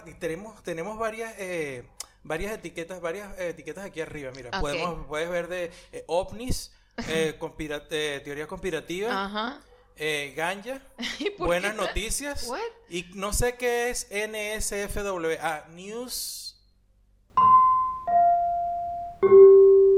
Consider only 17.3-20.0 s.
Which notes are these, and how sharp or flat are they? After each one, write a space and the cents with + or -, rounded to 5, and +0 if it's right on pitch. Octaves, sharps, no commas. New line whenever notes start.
C6 -25
F5 -10
G4 -10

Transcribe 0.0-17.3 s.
tenemos tenemos varias eh, varias etiquetas, varias eh, etiquetas aquí arriba. Mira, podemos puedes ver de eh, ovnis, conspira- teoría conspirativa, Ajá. eh, ganja, ¿Y por buenas noticias What? y no sé qué es NSFW, ah, News